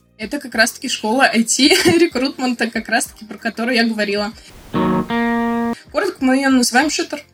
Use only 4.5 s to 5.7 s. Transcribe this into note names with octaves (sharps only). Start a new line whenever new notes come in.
D#2 D#3 F#3
A#3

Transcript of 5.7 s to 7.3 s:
Коротко мы ее называем шитер.